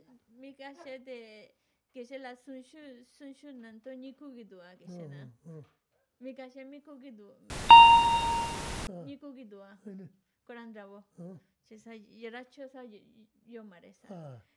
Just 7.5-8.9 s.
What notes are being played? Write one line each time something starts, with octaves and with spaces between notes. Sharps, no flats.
A#5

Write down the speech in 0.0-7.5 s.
mi calle de que se la sun shu sun shu nan to ni ku gi dua que se na. Mi calle mi ku gi du